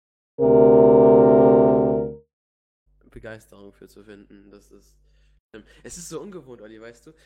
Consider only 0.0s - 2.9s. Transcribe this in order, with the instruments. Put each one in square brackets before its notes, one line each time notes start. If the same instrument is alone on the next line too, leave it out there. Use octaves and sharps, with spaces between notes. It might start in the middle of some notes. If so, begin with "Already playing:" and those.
[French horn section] D2 C3 A#4